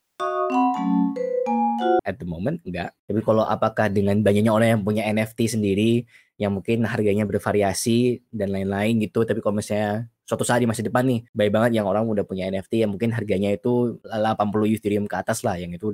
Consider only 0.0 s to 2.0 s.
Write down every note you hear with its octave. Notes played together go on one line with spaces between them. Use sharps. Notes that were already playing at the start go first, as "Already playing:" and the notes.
F#4 D#5 F5 C#6 D#6
C4 F#5 B5
F#3 A3 C#4 A5
B4 C5
A#3 G#5
F4 F#4 C5 F#5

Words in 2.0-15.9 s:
at the moment enggak. Tapi kalau apakah dengan banyaknya orang yang punya NFT sendiri yang mungkin harganya bervariasi dan lain-lain gitu tapi kalau misalnya suatu saat di masa depan nih baik banget yang orang udah punya NFT yang mungkin harganya itu 80 Ethereum ke atas lah yang itu